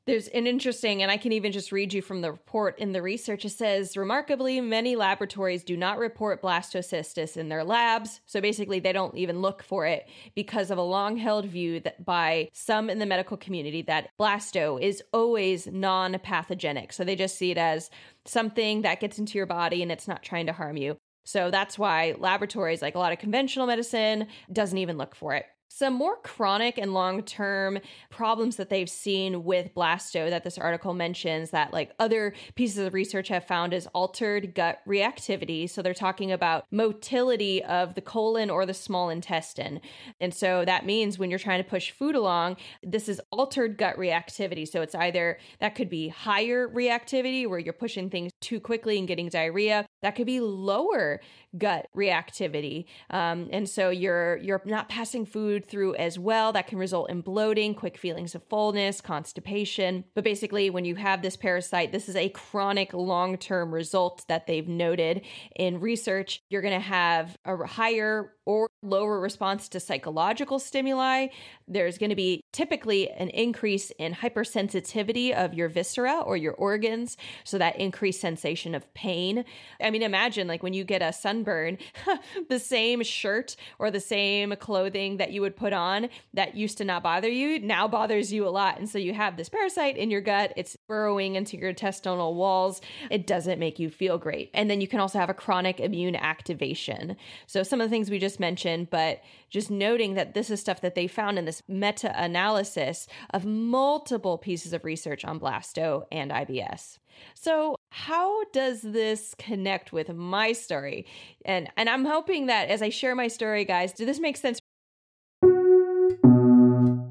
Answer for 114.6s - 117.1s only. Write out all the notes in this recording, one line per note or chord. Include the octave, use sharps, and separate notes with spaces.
F#4
B2